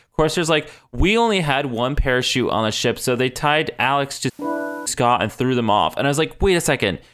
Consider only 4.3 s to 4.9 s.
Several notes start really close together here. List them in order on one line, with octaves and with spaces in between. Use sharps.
D4 B4 E4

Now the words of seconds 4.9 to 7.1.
Scott and threw them off. And I was like, wait a second.